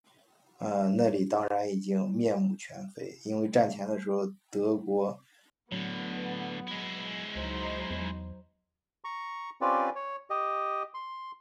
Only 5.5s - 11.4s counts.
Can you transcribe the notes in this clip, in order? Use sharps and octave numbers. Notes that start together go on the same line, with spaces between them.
A2 D3 F#3 B3
G#3 E4
C#2 F#3 D#4 C5
E2
A#5 C#6
C4 C#4 F4 G4 B4 D5
C#5
G4 D#5
C6